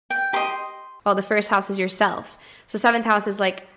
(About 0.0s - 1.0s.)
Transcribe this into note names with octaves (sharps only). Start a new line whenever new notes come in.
G5
G4 D#5 C6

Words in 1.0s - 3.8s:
while the first house is yourself. So seventh house is like